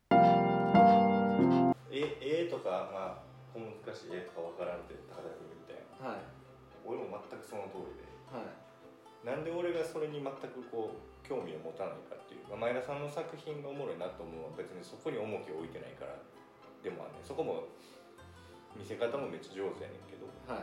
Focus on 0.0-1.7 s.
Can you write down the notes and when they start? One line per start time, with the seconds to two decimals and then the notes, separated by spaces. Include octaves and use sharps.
0.11 F2 C3 G3 A#3 F5
0.74 G2 G3 A#3 F5
1.39 C3 F3 C4